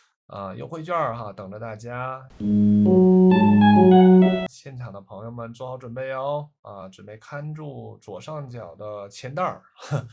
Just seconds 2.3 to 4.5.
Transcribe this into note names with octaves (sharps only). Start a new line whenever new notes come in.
G#2
F#3
G#2 A5
G#5
F#3
F#5
E5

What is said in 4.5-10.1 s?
现场的朋友们做好准备哦！啊，准备看住左上角的钱袋儿，